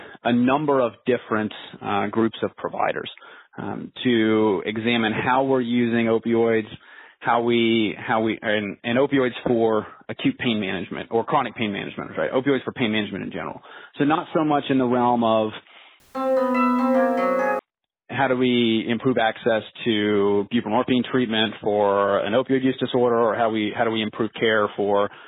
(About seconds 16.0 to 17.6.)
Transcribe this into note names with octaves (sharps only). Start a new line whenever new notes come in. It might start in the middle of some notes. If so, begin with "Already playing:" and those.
C4
B3
E5
C4
A#3
F#3
G#4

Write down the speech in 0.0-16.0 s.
a number of different uh, groups of providers um, to examine how we're using opioids, how we how we and, and opioids for acute pain management or chronic pain management, right? Opioids for pain management in general. So not so much in the realm of